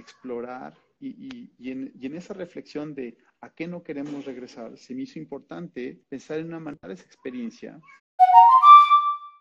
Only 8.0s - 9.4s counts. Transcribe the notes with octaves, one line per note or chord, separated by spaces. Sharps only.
F#5
A#5
C6
D6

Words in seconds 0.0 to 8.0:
explorar y, en, esa reflexión de a qué no queremos regresar, se me hizo importante pensar en una manera de esa experiencia